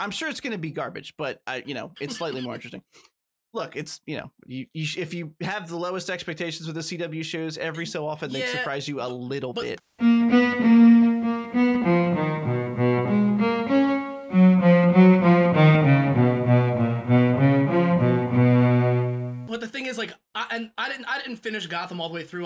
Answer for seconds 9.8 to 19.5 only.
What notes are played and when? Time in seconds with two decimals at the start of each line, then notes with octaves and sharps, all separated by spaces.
10.00 A#3
10.30 B3
10.62 A#3
11.23 A#3
11.53 B3
11.84 F3
12.15 D#3
12.45 B2
12.77 B2
13.07 G#3
13.38 A#3
13.69 C#4
14.31 F#3
14.61 F3
14.92 F#3
15.23 F3
15.53 D#3
15.84 C#3
16.15 B2
16.46 B2
16.76 A#2
17.07 B2
17.38 C#3
17.69 F3
17.99 B2
18.31 B2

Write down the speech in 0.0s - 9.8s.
I'm sure it's going to be garbage, but I, you know, it's slightly more interesting. Look, it's you know, you, you sh- if you have the lowest expectations with the CW shows, every so often they Yeah, surprise you a little But bit.